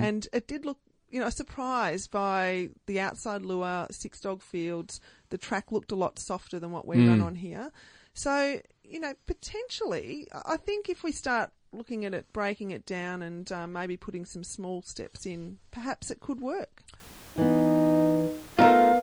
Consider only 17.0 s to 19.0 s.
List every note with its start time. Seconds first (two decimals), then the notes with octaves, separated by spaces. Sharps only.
17.38 E3 B3 D#4
18.59 A3 B3 D#4 F4 A#4 F5